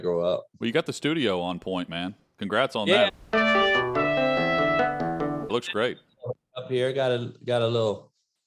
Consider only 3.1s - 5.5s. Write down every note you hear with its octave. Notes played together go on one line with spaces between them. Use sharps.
A3 D5
G4
B2
D3 E5
C4
E2
D3
B3
E2
D3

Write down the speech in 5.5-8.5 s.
It looks great. Up here, got a, got a little,